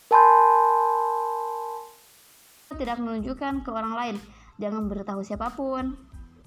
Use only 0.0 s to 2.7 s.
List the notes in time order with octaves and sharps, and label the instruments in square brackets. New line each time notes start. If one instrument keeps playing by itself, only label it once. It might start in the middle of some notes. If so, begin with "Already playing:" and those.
[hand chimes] A#4 G#5 A5 B5 C6 G6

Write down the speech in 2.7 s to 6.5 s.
tidak menunjukkan ke orang lain. Jangan beritahu siapa pun.